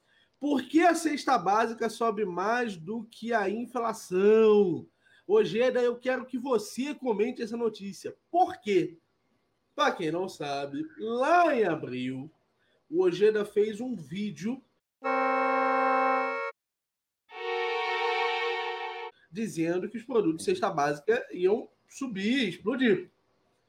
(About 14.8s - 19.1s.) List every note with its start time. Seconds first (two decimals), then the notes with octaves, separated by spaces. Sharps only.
15.04 C4 A#4 C#5 E6
17.35 F#4 A4 A#4 G5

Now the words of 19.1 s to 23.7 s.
dizendo que os produtos de cesta básica iam subir, explodir.